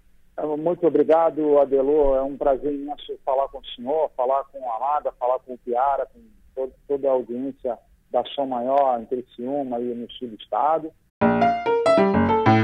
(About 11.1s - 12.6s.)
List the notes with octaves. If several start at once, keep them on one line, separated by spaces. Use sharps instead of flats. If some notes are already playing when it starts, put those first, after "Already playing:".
A#1
F5
A#4
E5
G3
F#1
A4
A2